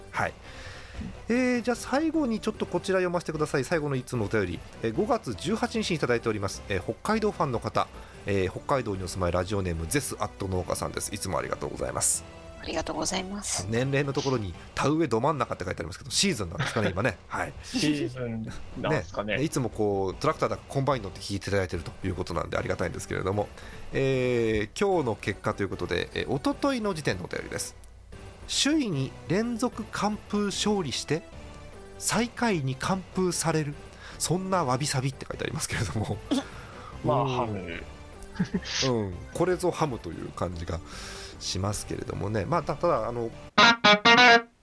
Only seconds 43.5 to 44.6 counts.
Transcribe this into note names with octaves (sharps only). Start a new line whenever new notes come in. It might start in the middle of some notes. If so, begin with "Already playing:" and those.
G#3
A#3
G#3
A#3
B3
A#3